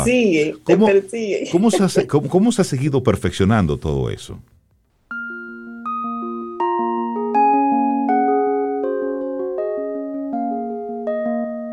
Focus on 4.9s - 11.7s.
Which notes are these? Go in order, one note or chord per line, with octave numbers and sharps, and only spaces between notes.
A#3 F6
F4
A#3
A#3
A#3 D#6
A#3
F4
F4
F4 A#5
A#3
A#3
G#4
C#4 G#5
C#4
A#3
C#4
G#4 F#5
G#4
C#4
G#4
F#4 C5
C#4
F#4 C5
F#4
G#4 D#5
C#4
C#4
C#4
A#3 F5
G#4
G#4
A#3
A#3 D#5
A#3
A#3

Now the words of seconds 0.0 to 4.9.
Persigue, ¿Cómo, ¿cómo, se ha, cómo, se ha seguido perfeccionando todo eso?